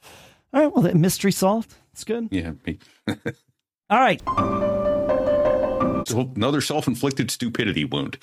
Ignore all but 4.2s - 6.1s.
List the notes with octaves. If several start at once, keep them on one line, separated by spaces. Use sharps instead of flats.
C6
A2 G3 C4 D6
D5
D5
C5
D5
C5
C5
A2 E3 G3 C4 D6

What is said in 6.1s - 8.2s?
so another self-inflicted stupidity wound.